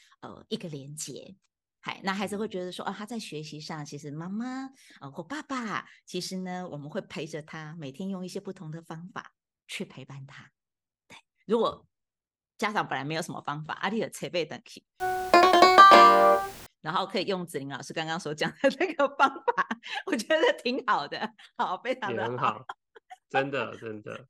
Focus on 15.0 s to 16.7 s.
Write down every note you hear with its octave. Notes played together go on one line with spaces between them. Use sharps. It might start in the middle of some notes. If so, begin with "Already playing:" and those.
Already playing: F#4
F4
F#4
F4
F#4
G4
G3 A#3 D4 F4